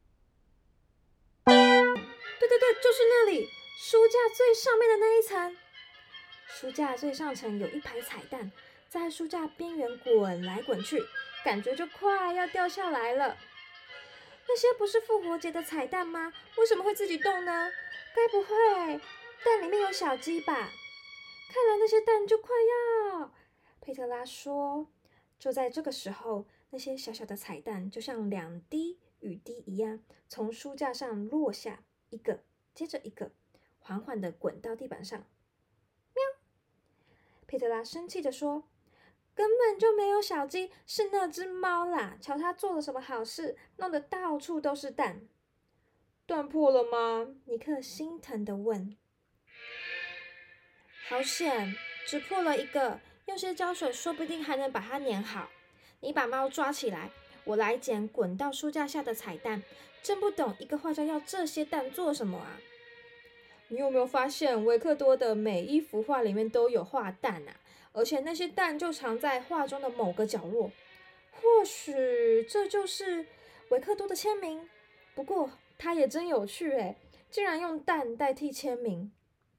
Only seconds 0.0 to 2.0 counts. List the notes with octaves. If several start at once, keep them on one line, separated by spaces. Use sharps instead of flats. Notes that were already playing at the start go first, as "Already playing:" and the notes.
B3 B4 D5 G5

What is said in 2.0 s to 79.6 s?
对对对，就是那里，书架最上面的那一层。书架最上层有一排彩蛋。在书架边缘滚来滚去，感觉就快要掉下来了。那些不是复活节的彩蛋吗？为什么会自己动呢？该不会蛋里面有小鸡吧？看来那些蛋就快要……佩特拉说。就在这个时候，那些小小的彩蛋就像两滴雨滴一样，从书架上落下，一个接着一个，缓缓的滚到地板上。喵！佩特拉生气的说。根本就没有小鸡，是那只猫啦！瞧它做了什么好事，弄得到处都是蛋。断破了吗？尼克心疼的问。好险，只破了一个，用些胶水说不定还能把它粘好。你把猫抓起来，我来捡滚到书架下的彩蛋。真不懂，一个画家要这些蛋做什么啊？你有没有发现，维克多的每一幅画里面都有画蛋啊？而且那些蛋就藏在画中的某个角落，或许这就是维克多的签名。不过他也真有趣诶，竟然用蛋代替签名。